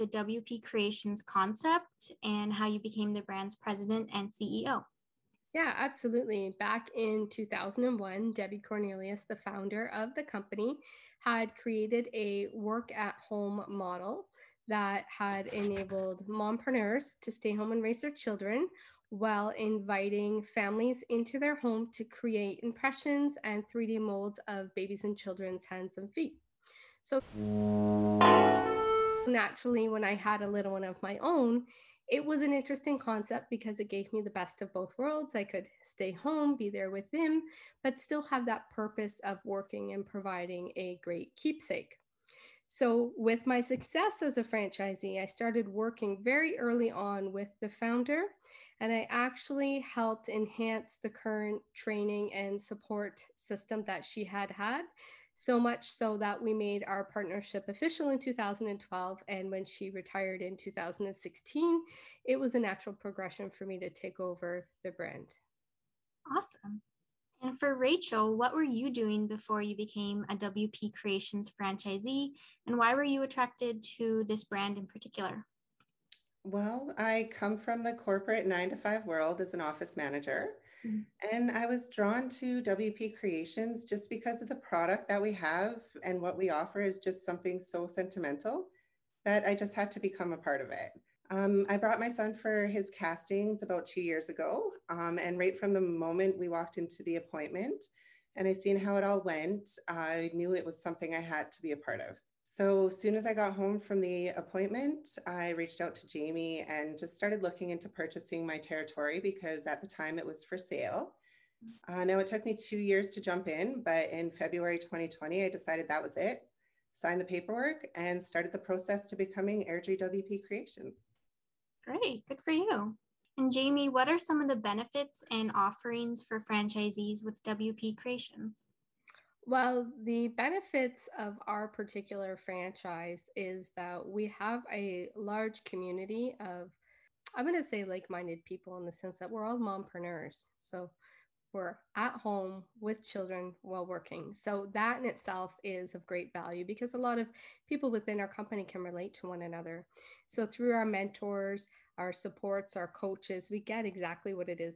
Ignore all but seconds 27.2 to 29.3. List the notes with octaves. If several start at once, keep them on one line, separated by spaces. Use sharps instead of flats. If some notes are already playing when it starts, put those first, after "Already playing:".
G#2
E3 A3 C#4 F4 F#4
A4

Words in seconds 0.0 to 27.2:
the WP Creations concept and how you became the brand's president and CEO? Yeah, absolutely. Back in 2001, Debbie Cornelius, the founder of the company, had created a work at home model that had enabled mompreneurs to stay home and raise their children while inviting families into their home to create impressions and 3D molds of babies and children's hands and feet. So,